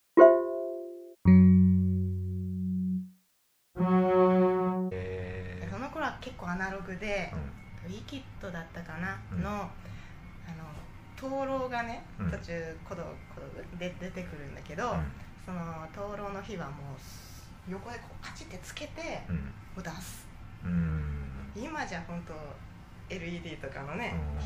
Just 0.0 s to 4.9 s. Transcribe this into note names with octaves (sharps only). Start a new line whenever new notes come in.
F4 G4 C5 E5
F#2 F#3
F#3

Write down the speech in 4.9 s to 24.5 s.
えでその頃は結構アナログでう、ん。ウィキッドだったかな、うん。のあの灯籠がねうん。途中小道小道具で出てくるんだけど、その灯籠の火はもう横でこうパチってつけてう出す。うん。今じゃ本当 LED とかのねうん。